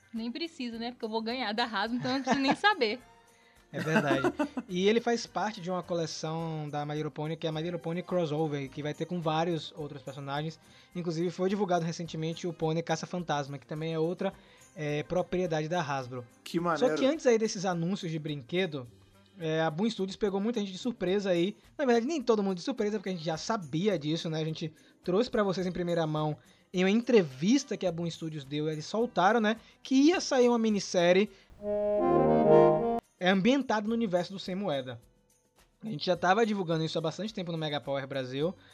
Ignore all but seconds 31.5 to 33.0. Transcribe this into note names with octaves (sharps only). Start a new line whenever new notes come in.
G#3
D#2 C4 F4
C4
A#3 D#4
D#3 G#3
F4 A#4
A#3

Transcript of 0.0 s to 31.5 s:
Nem precisa, né? Porque eu vou ganhar da Hasbro, então eu não preciso nem saber. É verdade. e ele faz parte de uma coleção da My Little Pony, que é a My Little Pony Crossover, que vai ter com vários outros personagens. Inclusive foi divulgado recentemente o Pony Caça-Fantasma, que também é outra é, propriedade da Hasbro. Que maneiro. Só que antes aí desses anúncios de brinquedo, é, a Boom Studios pegou muita gente de surpresa aí. Na verdade, nem todo mundo de surpresa, porque a gente já sabia disso, né? A gente trouxe pra vocês em primeira mão em uma entrevista que a Boom Studios deu, eles soltaram, né? Que ia sair uma minissérie